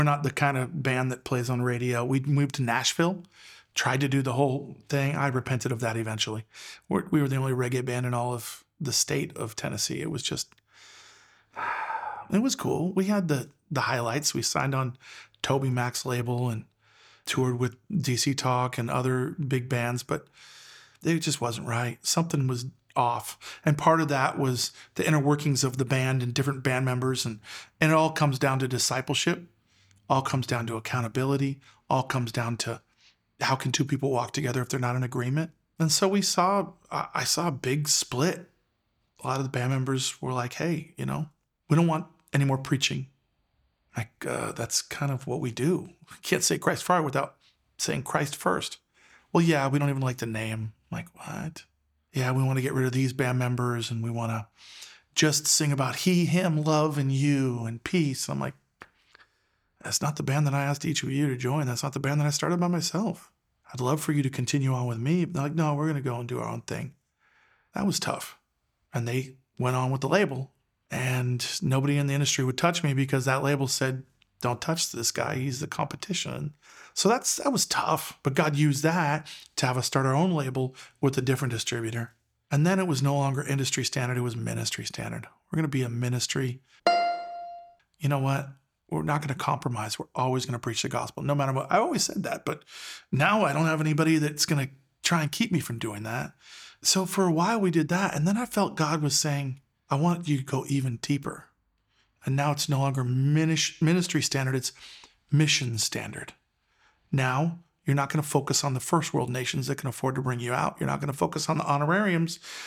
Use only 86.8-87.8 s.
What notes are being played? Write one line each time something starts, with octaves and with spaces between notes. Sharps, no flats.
F5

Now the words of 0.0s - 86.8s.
not the kind of band that plays on radio. We moved to Nashville, tried to do the whole thing. I repented of that eventually. We're, we were the only reggae band in all of the state of Tennessee. It was just, it was cool. We had the, the highlights. We signed on TobyMac's label and toured with DC Talk and other big bands, but it just wasn't right. Something was off. And part of that was the inner workings of the band and different band members. And, and it all comes down to discipleship, all comes down to accountability, all comes down to how can two people walk together if they're not in agreement. And so we saw, I saw a big split. A lot of the band members were like, hey, you know, we don't want any more preaching. Like, uh, that's kind of what we do. We can't say Christafari without saying Christ first. Well, yeah, we don't even like the name. I'm like, what? Yeah, we want to get rid of these band members and we want to just sing about he, him, love, and you and peace. I'm like, that's not the band that I asked each of you to join. That's not the band that I started by myself. I'd love for you to continue on with me. They're like, no, we're going to go and do our own thing. That was tough. And they went on with the label. And nobody in the industry would touch me because that label said, don't touch this guy. He's the competition. So that's that was tough. But God used that to have us start our own label with a different distributor. And then it was no longer industry standard, it was ministry standard. We're going to be a ministry.